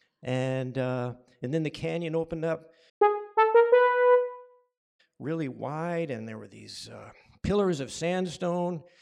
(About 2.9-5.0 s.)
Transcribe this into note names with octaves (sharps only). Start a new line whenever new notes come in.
G#4
A4
A#4
B4